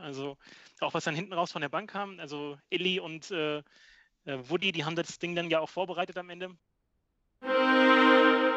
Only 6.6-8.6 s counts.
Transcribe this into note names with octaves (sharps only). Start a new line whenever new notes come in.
C4 D#4 A#4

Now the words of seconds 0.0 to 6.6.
Also auch was dann hinten raus von der Bank kam, also Illy und äh, äh, Woody, die haben das Ding dann ja auch vorbereitet am Ende,